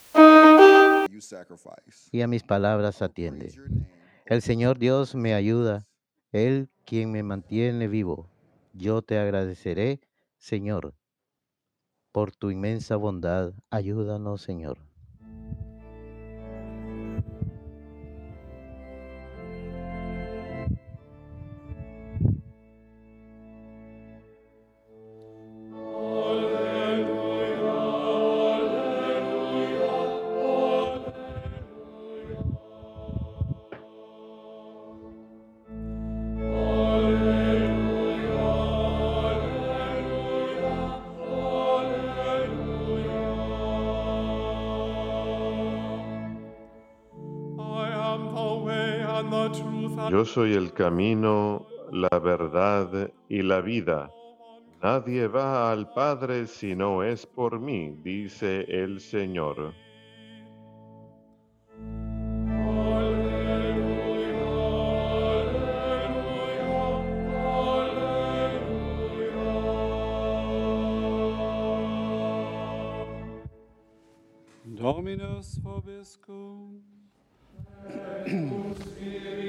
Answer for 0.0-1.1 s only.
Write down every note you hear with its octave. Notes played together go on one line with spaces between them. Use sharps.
D#4
G4